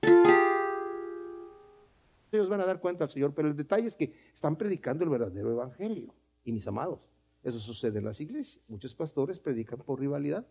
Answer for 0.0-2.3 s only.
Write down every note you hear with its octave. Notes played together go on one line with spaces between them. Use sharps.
F4 A4
G4 G#4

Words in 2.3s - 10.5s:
ellos van a dar cuenta al Señor, pero el detalle es que están predicando el verdadero evangelio. Y mis amados, Eso sucede en las iglesias. Muchos pastores predican por rivalidad,